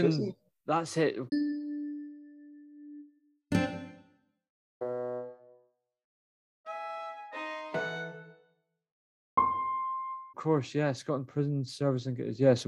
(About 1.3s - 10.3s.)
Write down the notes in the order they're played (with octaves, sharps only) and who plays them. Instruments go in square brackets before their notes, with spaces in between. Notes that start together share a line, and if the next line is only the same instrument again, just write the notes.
[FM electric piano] D4
[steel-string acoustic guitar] C4 D4
[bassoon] B2
[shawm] E5 [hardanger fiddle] G#5
[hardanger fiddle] D#4 C6 [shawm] D#5
[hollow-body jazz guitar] E3 B4 E5 [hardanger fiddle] A4 [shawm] F#5
[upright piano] C6